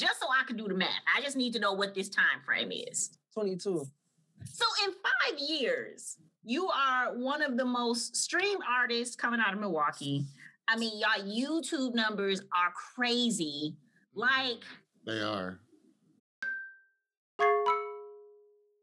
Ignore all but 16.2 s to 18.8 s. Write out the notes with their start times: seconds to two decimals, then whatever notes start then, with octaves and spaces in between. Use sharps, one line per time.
16.42 G6
17.39 G#4 F5 C#6 G#6 A6 C7
17.66 B5 E6 C#7